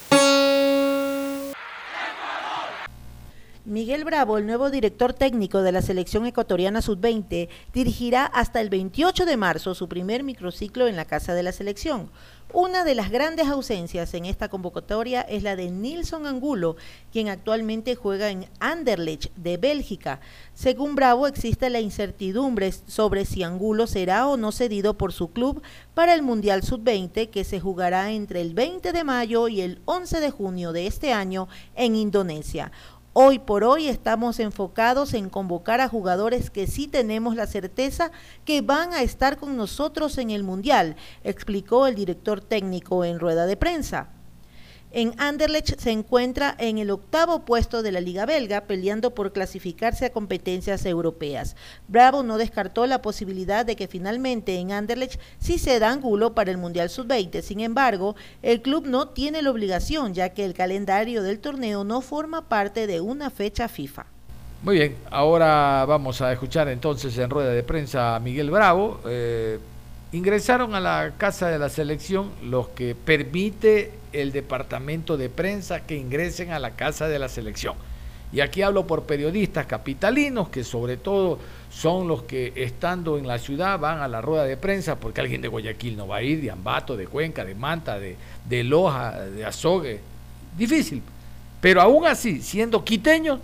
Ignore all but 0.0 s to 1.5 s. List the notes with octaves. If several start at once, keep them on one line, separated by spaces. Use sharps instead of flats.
C#4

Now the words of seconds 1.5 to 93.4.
Miguel Bravo, el nuevo director técnico de la selección ecuatoriana sub-20, dirigirá hasta el 28 de marzo su primer microciclo en la Casa de la Selección. Una de las grandes ausencias en esta convocatoria es la de Nilson Angulo, quien actualmente juega en Anderlecht de Bélgica. Según Bravo, existe la incertidumbre sobre si Angulo será o no cedido por su club para el Mundial Sub-20 que se jugará entre el 20 de mayo y el 11 de junio de este año en Indonesia. Hoy por hoy estamos enfocados en convocar a jugadores que sí tenemos la certeza que van a estar con nosotros en el Mundial, explicó el director técnico en rueda de prensa. En Anderlecht se encuentra en el octavo puesto de la Liga Belga, peleando por clasificarse a competencias europeas. Bravo no descartó la posibilidad de que finalmente en Anderlecht sí se da ángulo para el Mundial Sub-20. Sin embargo, el club no tiene la obligación, ya que el calendario del torneo no forma parte de una fecha FIFA. Muy bien, ahora vamos a escuchar entonces en rueda de prensa a Miguel Bravo. Eh, ingresaron a la casa de la selección los que permite el departamento de prensa que ingresen a la casa de la selección. Y aquí hablo por periodistas capitalinos que sobre todo son los que estando en la ciudad van a la rueda de prensa porque alguien de Guayaquil no va a ir, de Ambato, de Cuenca, de Manta, de, Loja, de Azogue. Difícil. Pero aún así, siendo quiteños,